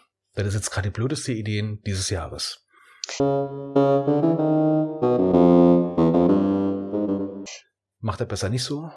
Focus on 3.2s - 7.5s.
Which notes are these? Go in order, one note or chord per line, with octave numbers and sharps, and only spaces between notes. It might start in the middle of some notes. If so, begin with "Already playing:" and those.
Already playing: C#3
C#3
D3
E3
D#3
B2
F#2
F2
E2
F2
G2
G#2
G2
G2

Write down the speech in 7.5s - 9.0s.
Macht er besser nicht so?